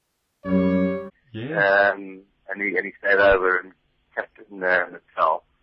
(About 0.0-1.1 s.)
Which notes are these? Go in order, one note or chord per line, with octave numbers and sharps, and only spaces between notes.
F#2 G3 C#5